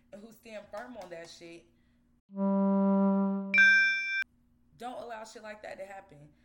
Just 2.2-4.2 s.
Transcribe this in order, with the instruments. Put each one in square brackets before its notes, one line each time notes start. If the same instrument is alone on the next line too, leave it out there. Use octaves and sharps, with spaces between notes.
[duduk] G3
[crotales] G6 D7